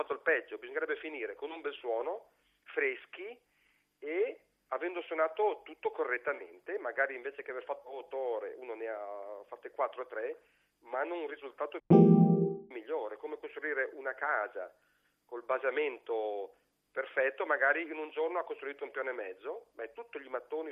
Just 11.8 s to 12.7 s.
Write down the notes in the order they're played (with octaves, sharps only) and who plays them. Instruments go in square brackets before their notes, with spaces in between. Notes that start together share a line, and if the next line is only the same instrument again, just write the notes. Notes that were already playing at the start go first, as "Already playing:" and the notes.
[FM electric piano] E3 F3 G#3 A#3 G4